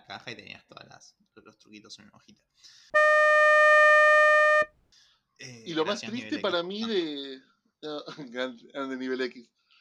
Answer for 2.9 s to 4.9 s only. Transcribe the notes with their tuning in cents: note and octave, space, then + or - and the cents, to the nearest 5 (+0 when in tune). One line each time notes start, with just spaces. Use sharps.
D#5 -45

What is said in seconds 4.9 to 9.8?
Eh, Y lo más triste para mí de. Grande grande nivel X.